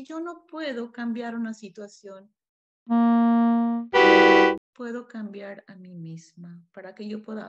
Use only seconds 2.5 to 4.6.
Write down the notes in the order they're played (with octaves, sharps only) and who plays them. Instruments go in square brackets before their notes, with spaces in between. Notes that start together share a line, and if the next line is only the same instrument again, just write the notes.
[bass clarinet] A#3
[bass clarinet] C2 [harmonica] F#4 G4 B4